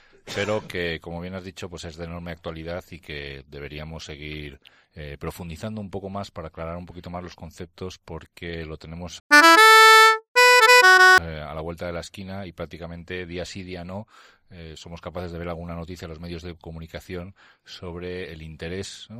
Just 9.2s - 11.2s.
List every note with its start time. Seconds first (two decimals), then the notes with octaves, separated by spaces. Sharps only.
9.32 D4
9.42 E4
9.57 A4
10.36 B4
10.61 A4
10.68 B4
10.83 F#4
10.99 F#4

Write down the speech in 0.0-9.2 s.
pero que, como bien has dicho, pues es de enorme actualidad y que deberíamos seguir eh, profundizando un poco más para aclarar un poquito más los conceptos porque lo tenemos